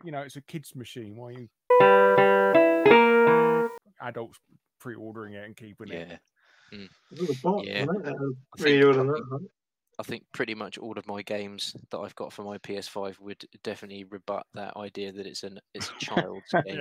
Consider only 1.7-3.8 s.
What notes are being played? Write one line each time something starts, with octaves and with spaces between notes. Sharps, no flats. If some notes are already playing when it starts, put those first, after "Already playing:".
Already playing: B4
G3
G3
E4
G#4
A#3 A#4
E3